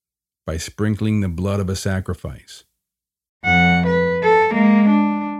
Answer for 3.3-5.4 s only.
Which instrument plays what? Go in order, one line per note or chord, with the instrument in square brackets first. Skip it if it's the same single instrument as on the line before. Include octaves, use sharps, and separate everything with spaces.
[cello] F2 F#5
B4
A4
G#3 A#3
D4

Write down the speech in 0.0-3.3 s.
by sprinkling the blood of a sacrifice.